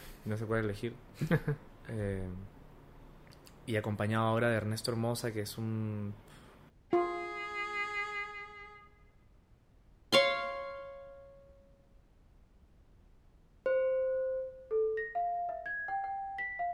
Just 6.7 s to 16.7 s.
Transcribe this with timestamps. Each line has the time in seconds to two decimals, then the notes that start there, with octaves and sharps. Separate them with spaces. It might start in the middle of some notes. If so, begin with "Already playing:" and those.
6.93 F4 G#4
10.12 C#5 F5 C6
13.66 C5
14.71 A4
14.97 A#6
15.15 F5
15.49 E5
15.66 G#6
15.88 G5
16.04 G5
16.38 B6
16.59 F5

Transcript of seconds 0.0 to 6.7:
Y no sé cuál elegir. Eh, y acompañado ahora de Ernesto Hermosa, que es un.